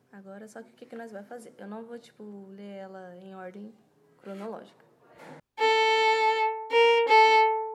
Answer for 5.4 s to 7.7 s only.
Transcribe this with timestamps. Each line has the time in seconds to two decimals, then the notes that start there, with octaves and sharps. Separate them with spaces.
5.60 A4
6.71 A#4
7.08 A4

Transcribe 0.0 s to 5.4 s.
agora, só que o que, que nós vai fazer? Eu não vou, tipo, ler ela em ordem cronológica.